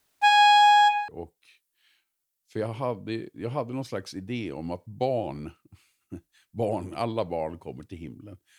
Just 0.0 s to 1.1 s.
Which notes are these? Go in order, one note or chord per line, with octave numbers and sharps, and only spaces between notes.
G#5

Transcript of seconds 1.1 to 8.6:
Och, för jag hade, jag hade någon slags idé om att barn, barn, alla barn kommer till himlen.